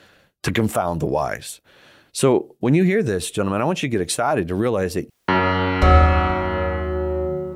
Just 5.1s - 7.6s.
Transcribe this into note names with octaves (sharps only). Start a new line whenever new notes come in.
F#2
D#2 F#3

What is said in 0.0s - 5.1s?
to confound the wise. So when you hear this, gentlemen, I want you to get excited to realize that